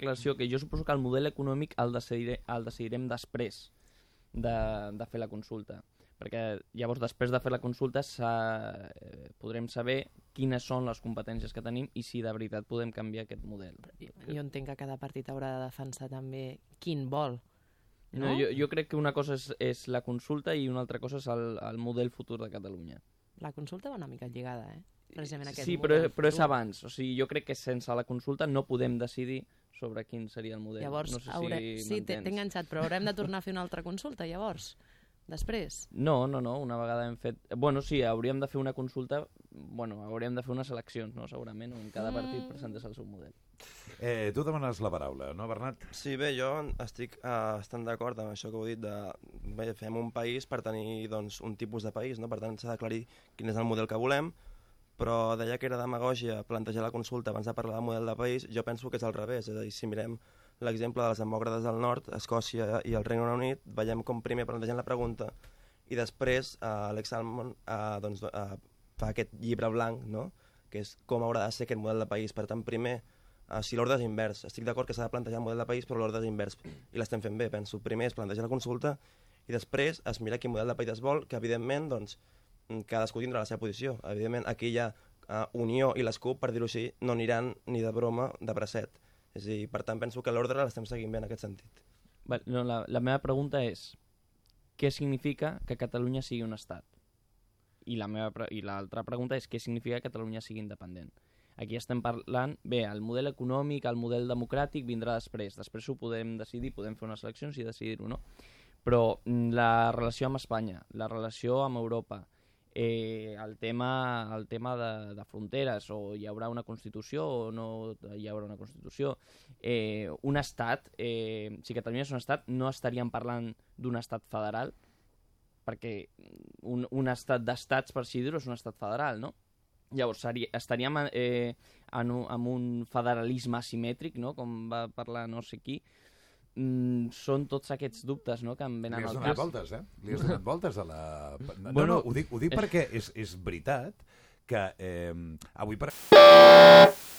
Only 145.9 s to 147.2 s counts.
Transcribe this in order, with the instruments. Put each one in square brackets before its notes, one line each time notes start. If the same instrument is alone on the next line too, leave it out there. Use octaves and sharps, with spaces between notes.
[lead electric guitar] G#4 D5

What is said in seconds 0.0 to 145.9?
aclaració, que jo suposo que el model econòmic el, decidiré, el decidirem després de, de fer la consulta perquè llavors després de fer la consulta sa, eh, podrem saber quines són les competències que tenim i si de veritat podem canviar aquest model. Jo entenc que cada partit haurà de defensar també quin vol. No, No? jo, jo crec que una cosa és, és la consulta i una altra cosa és el, el model futur de Catalunya. La consulta va una mica lligada, eh? Precisament aquest Sí, però, però és abans. O sigui, jo crec que sense la consulta no podem decidir sobre quin seria el model. Llavors, no sé hauré... si sí, t'he m'entens. t'he enganxat, però haurem de tornar a fer una altra consulta, llavors. Després? No, no, no, una vegada hem fet... Bueno, sí, hauríem de fer una consulta, bueno, hauríem de fer unes eleccions, no?, segurament, on cada partit Mm. presentés el seu model. Eh, tu demanes la paraula, no, Bernat? Sí, bé, jo estic uh, estant d'acord amb això que heu dit de bé, fem un país per tenir doncs, un tipus de país, no? per tant s'ha d'aclarir quin és el model que volem, però deia que era demagògia plantejar la consulta abans de parlar del model de país, jo penso que és al revés, és a dir, si mirem l'exemple dels demòcrates del nord, Escòcia i el Regne Unit, veiem com primer plantegen la pregunta i després uh, Alex Salmon uh, doncs, uh, fa aquest llibre blanc, no? que és com haurà de ser aquest model de país. Per tant, primer, uh, si l'ordre és invers, estic d'acord que s'ha de plantejar un model de país, però l'ordre és invers, i l'estem fent bé, penso. Primer es planteja la consulta i després es mira quin model de país es vol, que evidentment doncs, cadascú tindrà la seva posició. Evidentment, aquí hi ha uh, Unió i les CUP, per dir-ho així, no aniran ni de broma de bracet. És dir, per tant, penso que l'ordre l'estem seguint bé en aquest sentit. Va, no, la, la meva pregunta és què significa que Catalunya sigui un estat? I la meva i l'altra pregunta és què significa que Catalunya sigui independent? Aquí estem parlant, bé, el model econòmic, el model democràtic vindrà després. Després ho podem decidir, podem fer unes eleccions i decidir-ho, no? Però mm, la relació amb Espanya, la relació amb Europa, eh, el tema, el tema de, de fronteres, o hi haurà una Constitució o no hi haurà una Constitució. Eh, un estat, eh, si Catalunya és un estat, no estaríem parlant d'un estat federal, perquè un, un estat d'estats, per així dir-ho, és un estat federal, no? Llavors, estaríem eh, en, un, en un federalisme asimètric, no? com va parlar no sé qui, mm, són tots aquests dubtes no? que em Li venen has al donat cap. voltes, eh? Li has donat voltes a la... No, Bueno, no, ho dic, ho dic és- perquè és, és veritat que eh, avui, per